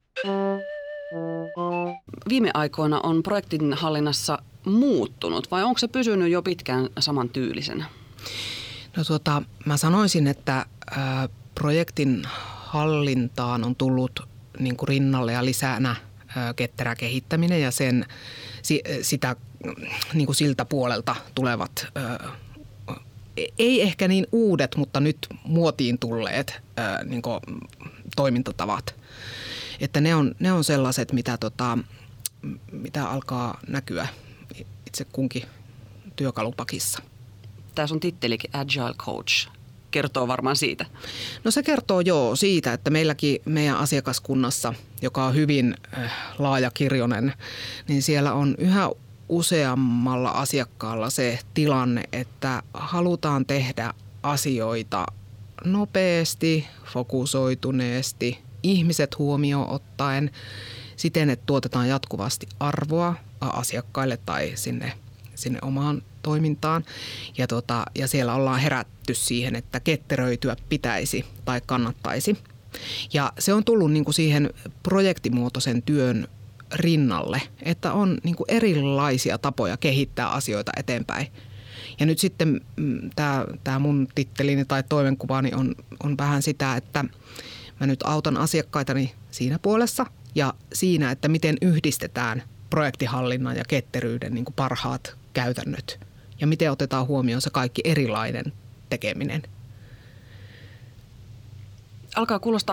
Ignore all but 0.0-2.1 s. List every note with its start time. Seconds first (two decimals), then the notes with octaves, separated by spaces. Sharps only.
0.17 C5
0.24 G3 D5
1.12 E3
1.56 F3 C6
1.71 A5
1.86 G5